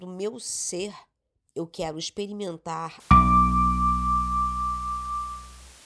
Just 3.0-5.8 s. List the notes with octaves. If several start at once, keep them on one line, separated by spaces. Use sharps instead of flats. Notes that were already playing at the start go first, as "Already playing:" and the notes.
B1 D6